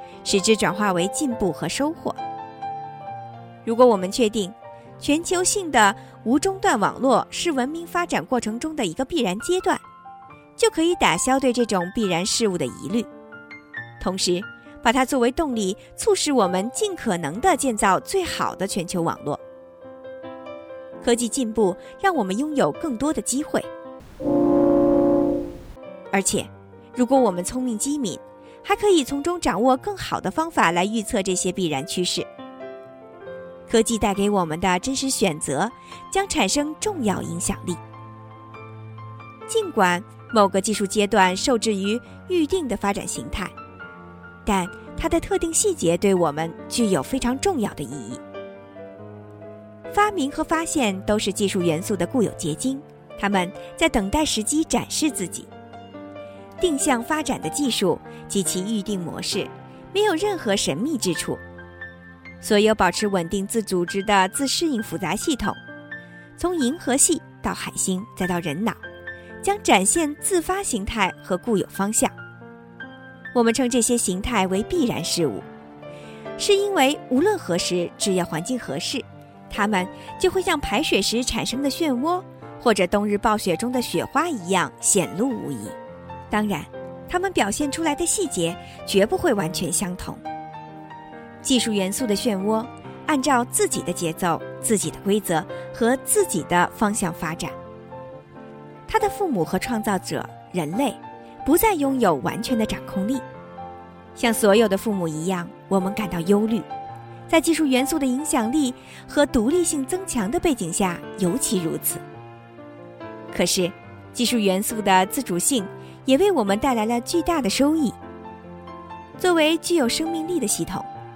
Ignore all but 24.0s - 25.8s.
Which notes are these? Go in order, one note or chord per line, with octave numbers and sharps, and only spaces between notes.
F2 A#2 C#3 C#4 D4 C5